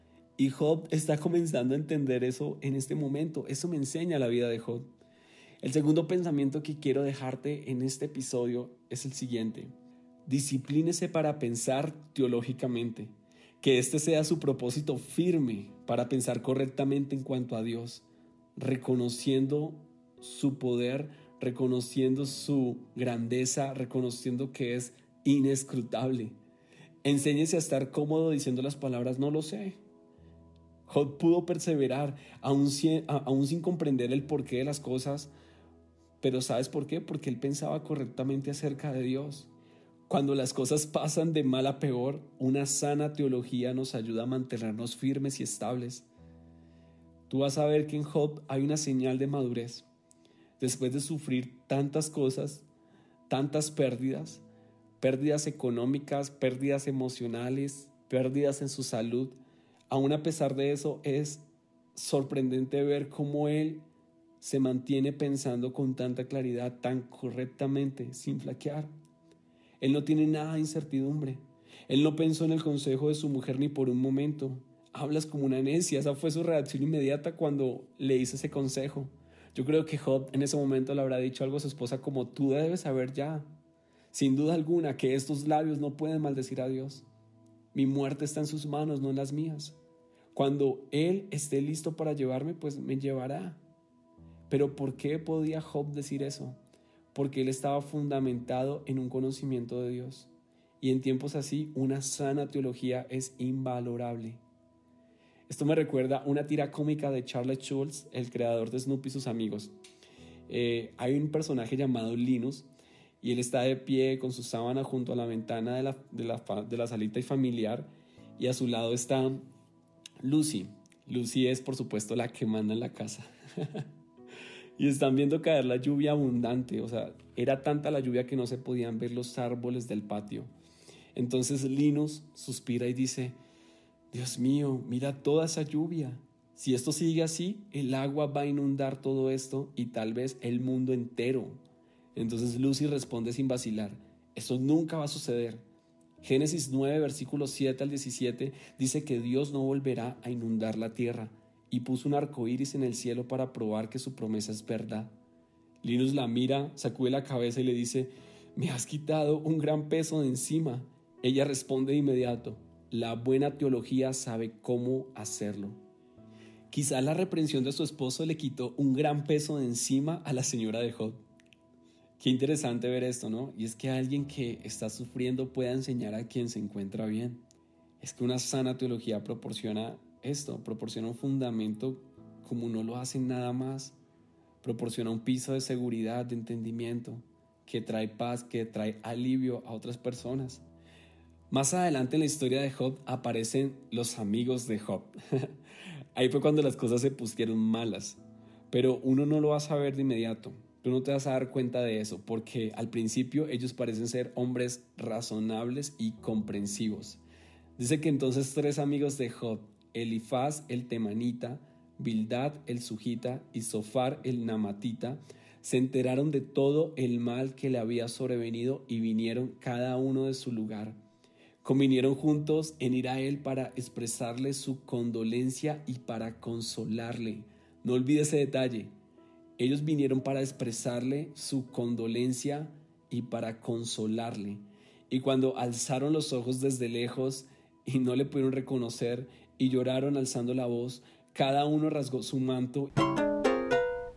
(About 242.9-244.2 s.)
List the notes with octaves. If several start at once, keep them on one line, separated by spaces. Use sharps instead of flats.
C#3 G3 E4 C#5 C6
G#3 D4
C4 F4 G#4 A#4 C5 C#5
B4 F5 A#5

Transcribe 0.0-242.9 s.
Y Job está comenzando a entender eso en este momento. Eso me enseña la vida de Job. El segundo pensamiento que quiero dejarte en este episodio es el siguiente. Disciplínese para pensar teológicamente. Que este sea su propósito firme para pensar correctamente en cuanto a Dios, reconociendo su poder, reconociendo su grandeza, reconociendo que es inescrutable. Enséñese a estar cómodo diciendo las palabras no lo sé. Job pudo perseverar aún sin, aún sin comprender el porqué de las cosas, pero ¿sabes por qué? Porque él pensaba correctamente acerca de Dios. Cuando las cosas pasan de mal a peor, una sana teología nos ayuda a mantenernos firmes y estables. Tú vas a ver que en Job hay una señal de madurez. Después de sufrir tantas cosas, tantas pérdidas, pérdidas económicas, pérdidas emocionales, pérdidas en su salud, aún a pesar de eso es sorprendente ver cómo él se mantiene pensando con tanta claridad, tan correctamente, sin flaquear. Él no tiene nada de incertidumbre. Él no pensó en el consejo de su mujer ni por un momento. Hablas como una necia. Esa fue su reacción inmediata cuando le hice ese consejo. Yo creo que Job en ese momento le habrá dicho algo a su esposa como tú debes saber ya, sin duda alguna, que estos labios no pueden maldecir a Dios. Mi muerte está en sus manos, no en las mías. Cuando Él esté listo para llevarme, pues me llevará. Pero ¿por qué podía Job decir eso? Porque él estaba fundamentado en un conocimiento de Dios. Y en tiempos así, una sana teología es invalorable. Esto me recuerda una tira cómica de Charles Schulz, el creador de Snoopy y sus amigos. Eh, hay un personaje llamado Linus y él está de pie con su sábana junto a la ventana de la, de la, de la salita y familiar y a su lado está Lucy. Lucy es por supuesto la que manda en la casa. y están viendo caer la lluvia abundante, o sea, era tanta la lluvia que no se podían ver los árboles del patio. Entonces Linus suspira y dice, Dios mío, mira toda esa lluvia. Si esto sigue así, el agua va a inundar todo esto y tal vez el mundo entero. Entonces Lucy responde sin vacilar, eso nunca va a suceder. Génesis 9, versículos 7 al 17 dice que Dios no volverá a inundar la tierra y puso un arco iris en el cielo para probar que su promesa es verdad. Linus la mira, sacude la cabeza y le dice: Me has quitado un gran peso de encima. Ella responde de inmediato: La buena teología sabe cómo hacerlo. Quizá la reprensión de su esposo le quitó un gran peso de encima a la señora de Job. Qué interesante ver esto, ¿no? Y es que alguien que está sufriendo pueda enseñar a quien se encuentra bien. Es que una sana teología proporciona esto, proporciona un fundamento como no lo hacen nada más, proporciona un piso de seguridad, de entendimiento, que trae paz, que trae alivio a otras personas. Más adelante en la historia de Job aparecen los amigos de Job. Ahí fue cuando las cosas se pusieron malas, pero uno no lo va a saber de inmediato. Tú no te vas a dar cuenta de eso, porque al principio ellos parecen ser hombres razonables y comprensivos. Dice que entonces tres amigos de Job, Elifaz el temanita, Bildad el sujita y Sofar el namatita, se enteraron de todo el mal que le había sobrevenido y vinieron cada uno de su lugar. Convinieron juntos en ir a él para expresarle su condolencia y para consolarle. No olvide ese detalle. Ellos vinieron para expresarle su condolencia y para consolarle. Y cuando alzaron los ojos desde lejos y no le pudieron reconocer, y lloraron alzando la voz, cada uno rasgó su manto